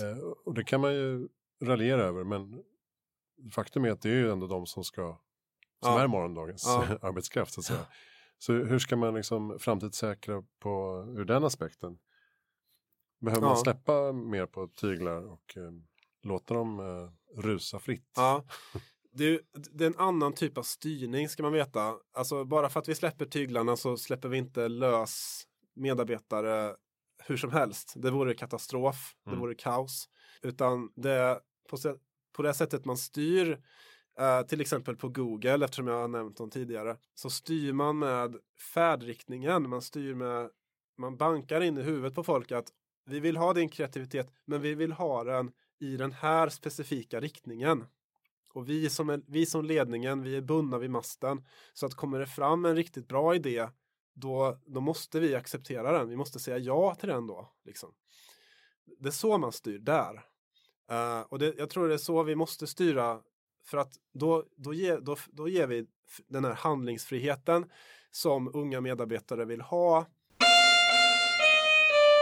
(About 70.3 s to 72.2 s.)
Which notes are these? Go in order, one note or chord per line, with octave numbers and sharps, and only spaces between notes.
F5
F5
D#5
D5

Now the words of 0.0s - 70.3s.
Eh, och det kan man ju raljera över men faktum är att det är ju ändå de som ska som Ja. är morgondagens Ja. arbetskraft så att säga. Så hur ska man liksom framtidssäkra på ur den aspekten? Behöver man Ja. släppa mer på tyglar och eh, låta dem eh, rusa fritt? Ja. Det är, ju- det är en annan typ av styrning ska man veta. Alltså bara för att vi släpper tyglarna så släpper vi inte lös medarbetare hur som helst. Det vore katastrof, det Mm. vore kaos. Utan det på, på det sättet man styr Uh, till exempel på Google, eftersom jag har nämnt dem tidigare, så styr man med färdriktningen. Man styr med, man bankar in i huvudet på folk att vi vill ha din kreativitet, men vi vill ha den i den här specifika riktningen. Och vi som, är, vi som ledningen, vi är bundna vid masten. Så att kommer det fram en riktigt bra idé, då, då måste vi acceptera den. Vi måste säga ja till den då. Liksom. Det är så man styr där. Uh, och det, jag tror det är så vi måste styra för att då, då, ge, då, då ger vi den här handlingsfriheten som unga medarbetare vill ha.